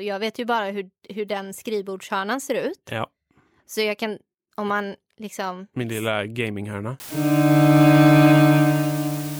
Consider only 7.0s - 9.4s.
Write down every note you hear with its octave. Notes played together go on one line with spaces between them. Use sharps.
D3 D#4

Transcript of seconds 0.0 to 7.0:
Och jag vet ju bara hur, hur den skrivbordshörnan ser ut. Ja, Så jag kan, om man liksom, min lilla gaminghörna.